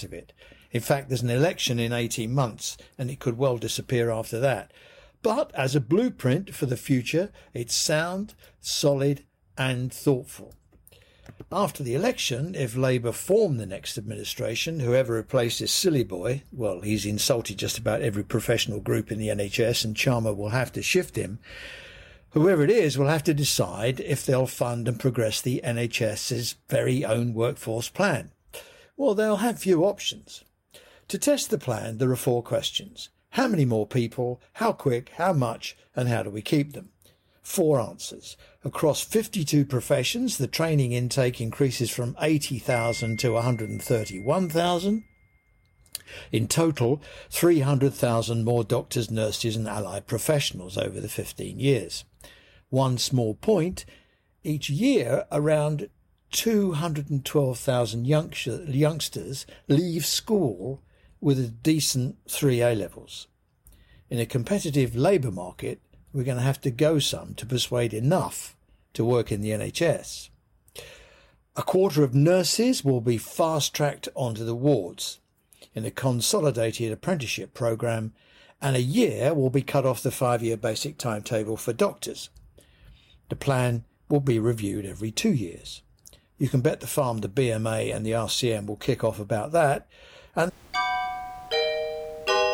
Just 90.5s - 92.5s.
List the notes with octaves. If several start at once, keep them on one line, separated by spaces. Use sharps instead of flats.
F#5 B5 D6 G6
A#4 D#5 G5
G4 B4 D#5 G#5 C6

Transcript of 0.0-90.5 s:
of it. In fact, there's an election in 18 months and it could well disappear after that. But as a blueprint for the future, it's sound, solid and thoughtful. After the election, if Labour form the next administration, whoever replaces Silly Boy, well, he's insulted just about every professional group in the NHS and Starmer will have to shift him. Whoever it is will have to decide if they'll fund and progress the NHS's very own workforce plan. Well, they'll have few options. To test the plan, there are four questions. How many more people? How quick? How much? And how do we keep them? Four answers. Across 52 professions, the training intake increases from 80,000 to 131,000. In total, 300,000 more doctors, nurses and allied professionals over the 15 years. One small point, each year around 212,000 youngsters leave school with a decent three A levels. In a competitive labour market, we're going to have to go some to persuade enough to work in the NHS. A quarter of nurses will be fast tracked onto the wards in a consolidated apprenticeship program and a year will be cut off the five year basic timetable for doctors. The plan will be reviewed every two years. You can bet the farm the BMA and the RCM will kick off about that and